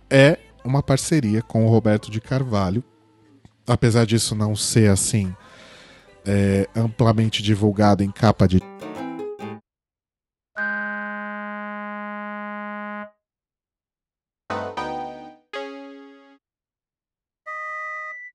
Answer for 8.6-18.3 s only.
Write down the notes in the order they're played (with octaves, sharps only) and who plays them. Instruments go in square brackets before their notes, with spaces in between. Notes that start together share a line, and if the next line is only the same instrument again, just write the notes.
[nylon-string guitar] G3
D#3 F#3 A3 D4 D#4
E3 C4 G5
G#4
A2 G#3 G4
[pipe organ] G#3 [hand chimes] F#6 G6
[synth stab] G2 A3 C4 D#4 B4 F#5
D2 B3 D#4 G5
C#4 G#4
[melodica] D#5 [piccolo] B6